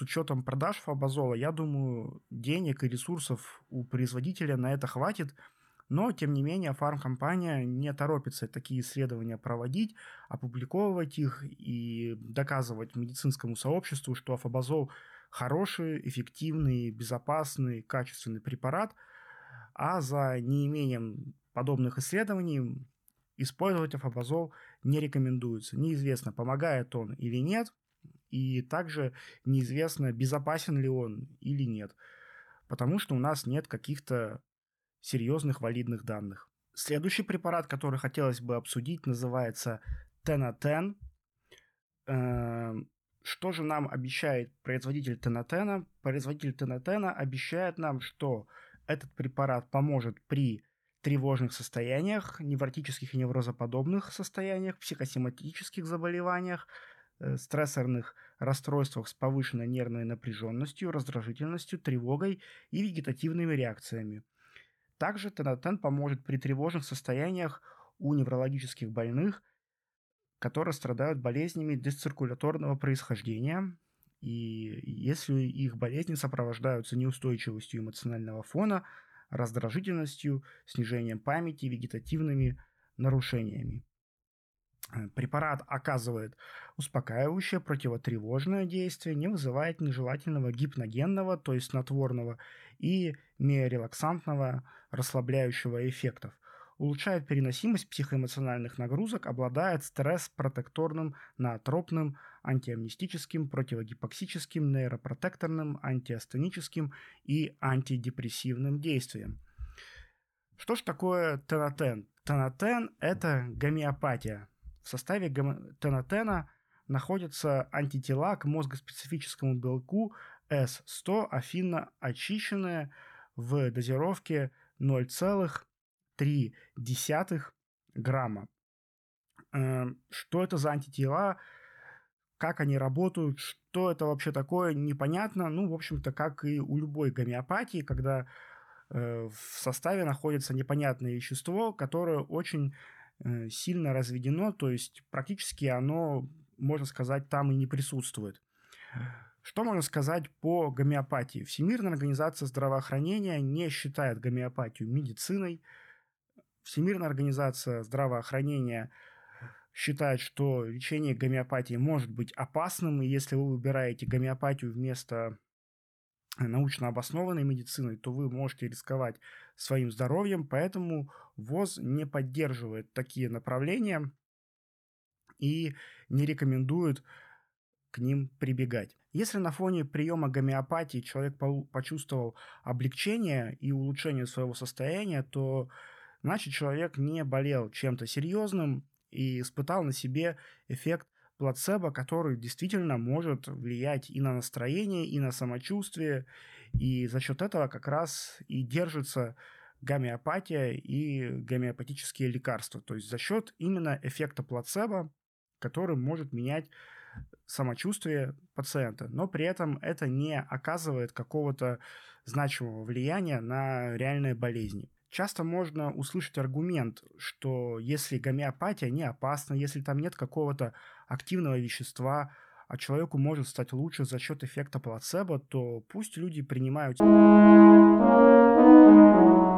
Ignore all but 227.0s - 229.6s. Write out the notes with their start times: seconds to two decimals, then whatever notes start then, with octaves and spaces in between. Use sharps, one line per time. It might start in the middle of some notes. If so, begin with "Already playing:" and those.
Already playing: G#3 E4
227.43 E4
227.99 A#3 C#4
228.56 B3 D#4
228.85 G#3
229.13 F#3 E4